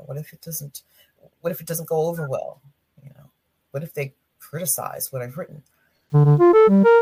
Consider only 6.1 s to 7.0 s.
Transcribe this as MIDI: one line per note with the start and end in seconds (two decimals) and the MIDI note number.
6.14 6.22 50
6.25 6.34 50
6.39 6.50 65
6.53 6.64 69
6.69 6.81 55
6.84 6.99 70